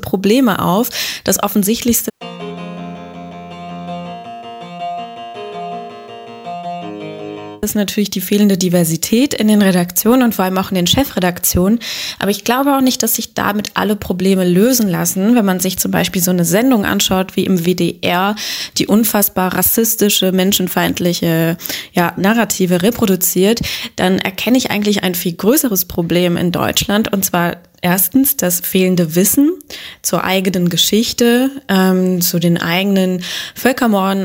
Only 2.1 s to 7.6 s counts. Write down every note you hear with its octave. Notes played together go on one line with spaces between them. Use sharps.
F3 A#3
F2 G#3
F2 G#3
F2
F2
F2
F2
F3
F2
F3
A#2
A#2
A#2
F3
F3
A#2
A#2
A#2 G#3
F3
A#2
A#2
A#2
A#2
F3
F3
G#2
D#3
G#2
G#2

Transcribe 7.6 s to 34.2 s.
ist natürlich die fehlende Diversität in den Redaktionen und vor allem auch in den Chefredaktionen. Aber ich glaube auch nicht, dass sich damit alle Probleme lösen lassen, wenn man sich zum Beispiel so eine Sendung anschaut wie im WDR, die unfassbar rassistische, menschenfeindliche ja, Narrative reproduziert, dann erkenne ich eigentlich eigentlich ein viel größeres Problem in Deutschland und zwar erstens das fehlende Wissen zur eigenen Geschichte, ähm, zu den eigenen Völkermorden